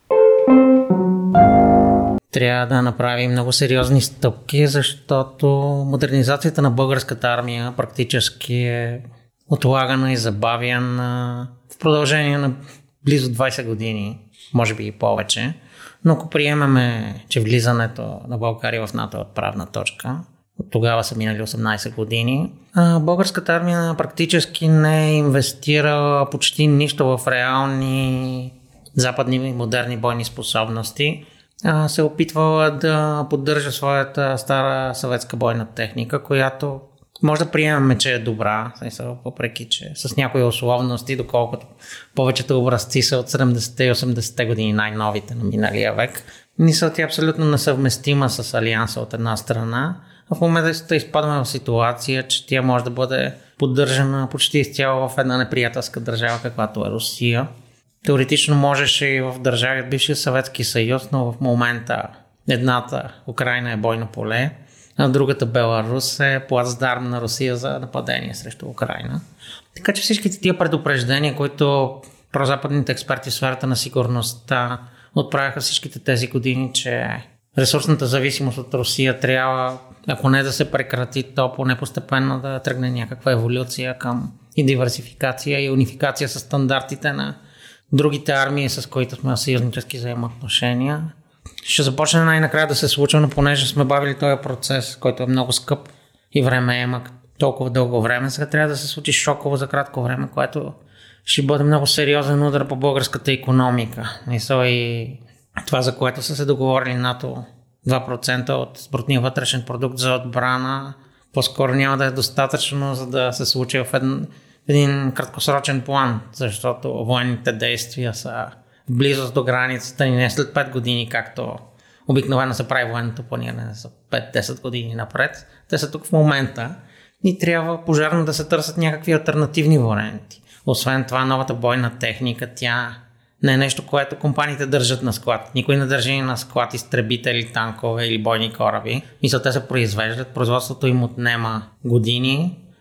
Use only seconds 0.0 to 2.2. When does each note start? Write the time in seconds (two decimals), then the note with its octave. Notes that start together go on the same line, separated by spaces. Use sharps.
0.11 A4 C5
0.48 C4 C5
0.90 F#3
1.35 G#1 D#2 F5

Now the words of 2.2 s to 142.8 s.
трябва да направим много сериозни стъпки, защото модернизацията на българската армия практически е отлагана и забавяна в продължение на близо 20 години, може би и повече. Но ако приемаме, че влизането на България в НАТО е отправна точка, от тогава са минали 18 години. българската армия практически не е инвестирала почти нищо в реални западни модерни бойни способности се опитвала да поддържа своята стара съветска бойна техника, която може да приемаме, че е добра, въпреки че с някои условности, доколкото повечето образци са от 70-те и 80-те години, най-новите на миналия век, са ти абсолютно несъвместима с Алианса от една страна, а в момента изпадаме в ситуация, че тя може да бъде поддържана почти изцяло в една неприятелска държава, каквато е Русия. Теоретично можеше и в държави от бившия Съветски съюз, но в момента едната Украина е бойно поле, а другата Беларус е плацдарм на Русия за нападение срещу Украина. Така че всичките тия предупреждения, които прозападните експерти в сферата на сигурността отправяха всичките тези години, че ресурсната зависимост от Русия трябва, ако не да се прекрати, то поне постепенно да тръгне някаква еволюция към и диверсификация и унификация с стандартите на другите армии, с които сме съюзнически взаимоотношения. Ще започне най-накрая да се случва, но понеже сме бавили този процес, който е много скъп и време има толкова дълго време, сега трябва да се случи шоково за кратко време, което ще бъде много сериозен удар по българската економика. И това, за което са се договорили НАТО 2% от брутния вътрешен продукт за отбрана, по-скоро няма да е достатъчно, за да се случи в един, един краткосрочен план, защото военните действия са в близост до границата ни не след 5 години, както обикновено се прави военното планиране за 5-10 години напред. Те са тук в момента и трябва пожарно да се търсят някакви альтернативни варианти. Освен това, новата бойна техника, тя не е нещо, което компаниите държат на склад. Никой не държи на склад изтребители, танкове или бойни кораби. Мисля, те се произвеждат. Производството им отнема години.